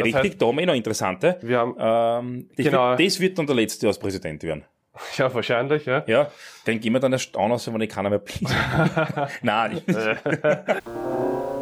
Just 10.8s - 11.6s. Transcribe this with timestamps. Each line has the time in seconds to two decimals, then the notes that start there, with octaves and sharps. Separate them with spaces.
10.86 A#2
10.95 D#3
11.03 C3
11.12 B2
11.21 C#3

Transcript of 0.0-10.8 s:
Das Ähm, Richtig, da haben wir eh noch interessante. wir haben, Ähm, das, Genau. wird, das wird dann der letzte als Präsident werden. ja, wahrscheinlich, ja. Ja, dann gehen wir dann erst an, also wenn ich keiner mehr bin. Nein,